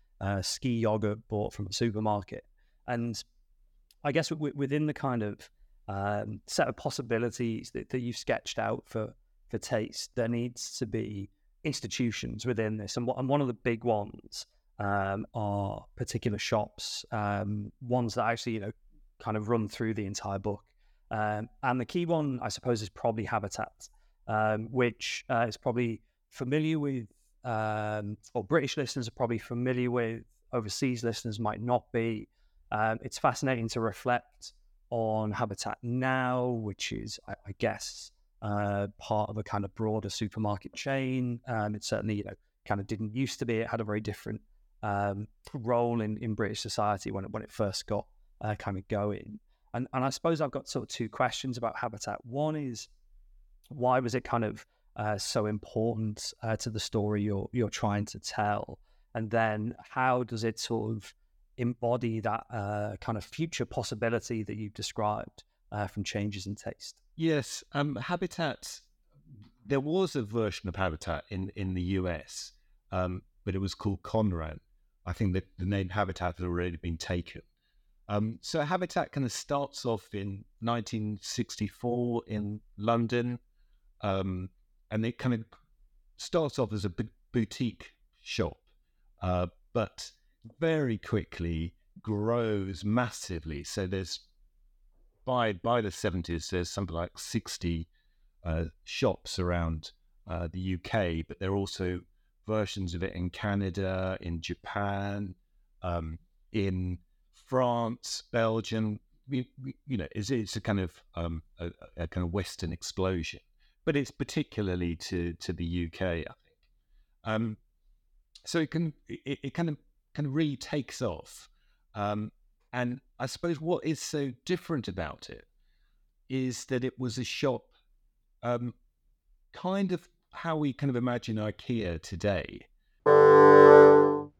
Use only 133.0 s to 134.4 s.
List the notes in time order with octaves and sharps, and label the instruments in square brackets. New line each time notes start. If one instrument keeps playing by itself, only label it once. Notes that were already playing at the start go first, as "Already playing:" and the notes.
[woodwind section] G2 D3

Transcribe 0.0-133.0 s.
uh, ski yogurt bought from a supermarket. And I guess w- within the kind of um, set of possibilities that, that you've sketched out for for taste, there needs to be institutions within this, and, w- and one of the big ones um, are particular shops, um, ones that actually you know kind of run through the entire book. Um, and the key one, I suppose, is probably Habitat, um, which uh, is probably familiar with, um, or British listeners are probably familiar with, overseas listeners might not be. Um, it's fascinating to reflect on Habitat now, which is, I, I guess, uh, part of a kind of broader supermarket chain. Um, it certainly, you know, kind of didn't used to be. It had a very different um, role in, in British society when it, when it first got uh, kind of going. And, and I suppose I've got sort of two questions about Habitat. One is why was it kind of uh, so important uh, to the story you're you're trying to tell, and then how does it sort of embody that uh, kind of future possibility that you've described uh, from changes in taste? Yes, um, Habitat. There was a version of Habitat in in the US, um, but it was called Conran. I think that the name Habitat had already been taken. Um, so Habitat kind of starts off in 1964 in London, um, and it kind of starts off as a b- boutique shop, uh, but very quickly grows massively. So there's by by the 70s, there's something like 60 uh, shops around uh, the UK, but there are also versions of it in Canada, in Japan, um, in France, Belgium, we, we, you know, it's, it's a kind of um, a, a, kind of Western explosion, but it's particularly to to the UK, I think. Um, so it can it, it, kind of kind of really takes off, um, and I suppose what is so different about it is that it was a shop um, kind of how we kind of imagine IKEA today,